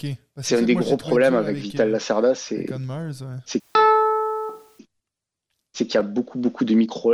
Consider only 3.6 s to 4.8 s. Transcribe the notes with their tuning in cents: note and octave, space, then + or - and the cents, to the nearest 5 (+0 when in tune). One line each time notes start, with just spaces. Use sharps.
A4 -20